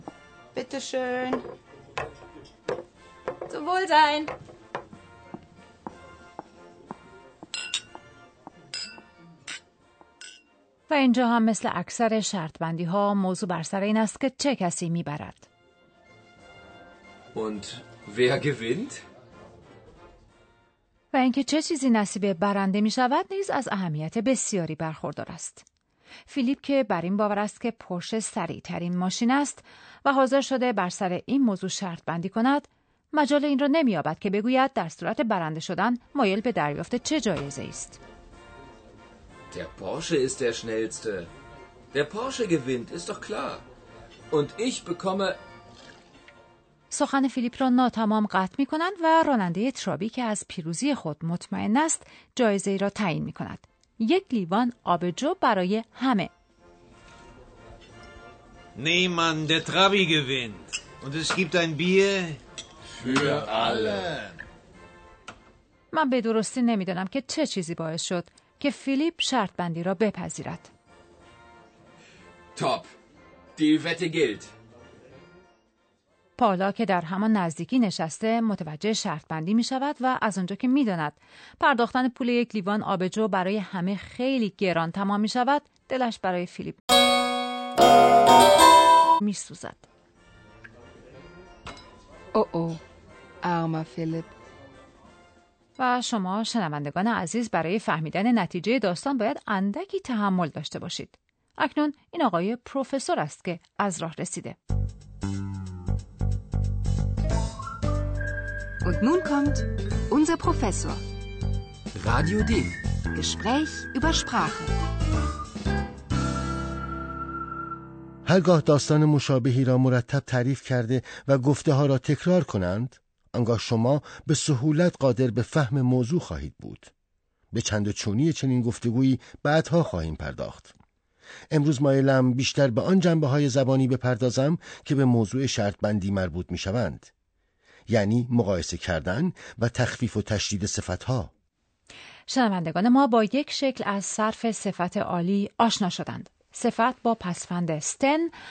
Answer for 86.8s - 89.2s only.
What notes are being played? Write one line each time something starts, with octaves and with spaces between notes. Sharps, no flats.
B3 C#5
C#2 B3 F5
C3 B3 A#5
G4 D5 E5
E4 C5 A5 B5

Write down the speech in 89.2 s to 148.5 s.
می سوزد. او او armer فیلیپ و شما شنوندگان عزیز برای فهمیدن نتیجه داستان باید اندکی تحمل داشته باشید. اکنون این آقای پروفسور است که از راه رسیده. Und nun kommt unser Professor. Radio D. Gespräch über Sprache. هرگاه داستان مشابهی را مرتب تعریف کرده و گفته ها را تکرار کنند آنگاه شما به سهولت قادر به فهم موضوع خواهید بود به چند و چونی چنین گفتگویی بعدها خواهیم پرداخت امروز مایلم بیشتر به آن جنبه های زبانی بپردازم که به موضوع شرط بندی مربوط می شوند یعنی مقایسه کردن و تخفیف و تشدید صفت ها شنوندگان ما با یک شکل از صرف صفت عالی آشنا شدند. صفت با پسفند استن